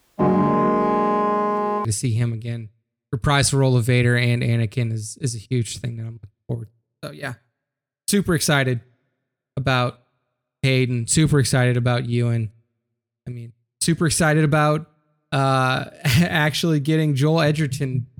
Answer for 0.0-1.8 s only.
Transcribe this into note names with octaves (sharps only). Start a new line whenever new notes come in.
D3 F#3 G#3 A#3